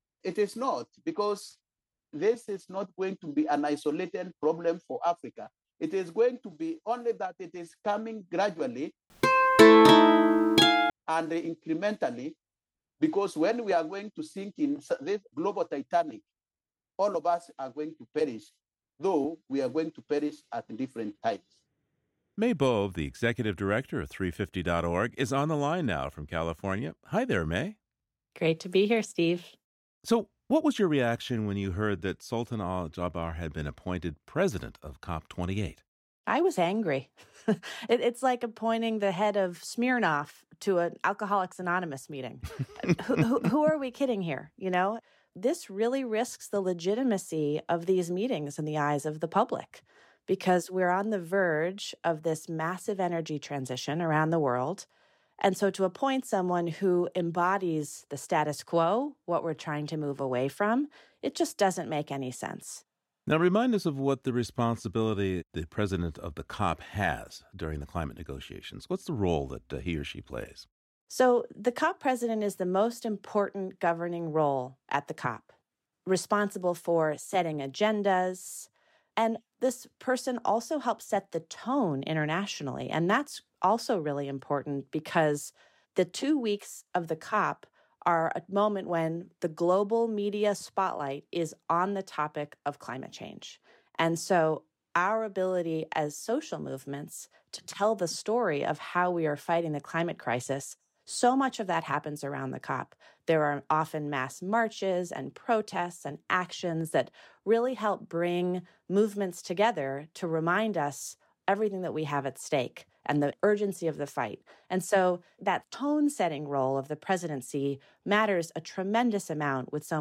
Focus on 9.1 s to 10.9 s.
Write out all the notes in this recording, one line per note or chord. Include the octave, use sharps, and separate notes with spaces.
C5
A3 E4 A4
D#4 E4
F5 G#5